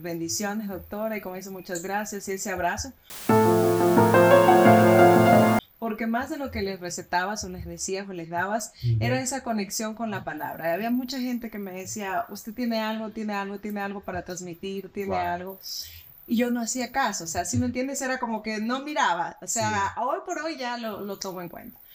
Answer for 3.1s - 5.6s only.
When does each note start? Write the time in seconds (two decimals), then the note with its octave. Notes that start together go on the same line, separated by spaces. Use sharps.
3.29 A2 A4
3.45 F3
3.63 F3
3.80 F3
3.97 A2 A#4
4.14 F3 C5
4.30 F3 C#5
4.48 F3 F#5
4.65 A2 F5
4.82 F3
4.99 F3 F5
5.16 A2
5.26 F5
5.33 A2 D#5
5.43 F4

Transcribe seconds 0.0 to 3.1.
bendiciones, doctora, y con ese muchas gracias y ese abrazo,